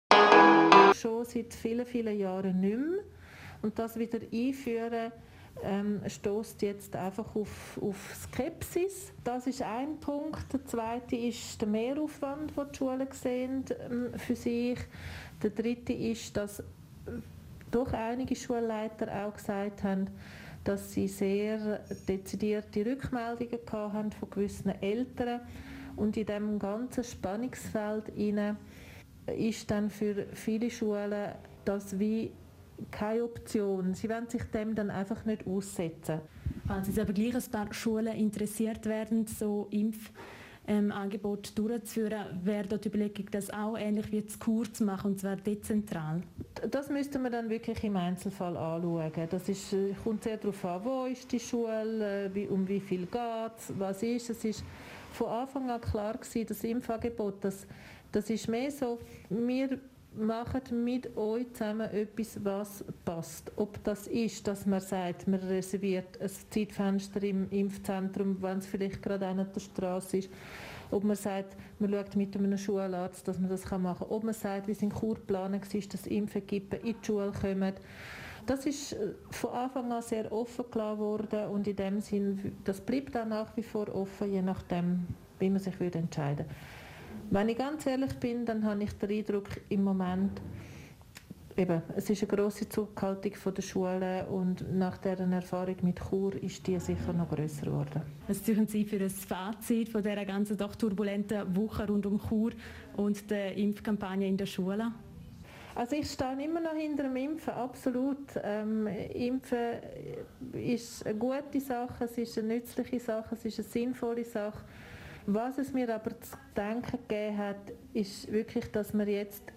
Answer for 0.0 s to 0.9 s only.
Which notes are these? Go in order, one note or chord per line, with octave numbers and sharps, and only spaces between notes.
G#3
E3
G3